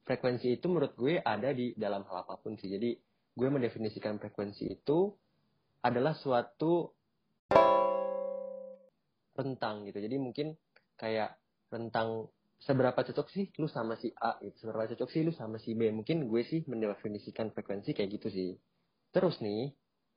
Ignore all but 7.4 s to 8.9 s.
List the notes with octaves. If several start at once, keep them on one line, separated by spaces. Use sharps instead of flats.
G3 E4 C5 C#5